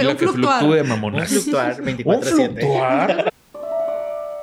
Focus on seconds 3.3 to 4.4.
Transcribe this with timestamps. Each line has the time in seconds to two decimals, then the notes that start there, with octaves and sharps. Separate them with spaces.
3.54 D5
3.63 E5
3.71 A#5
3.80 F#5
3.88 D5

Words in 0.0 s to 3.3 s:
la un que fluctuar. fluctúe, Un fluctuar ¿Un 24-7. fluctuar? Algo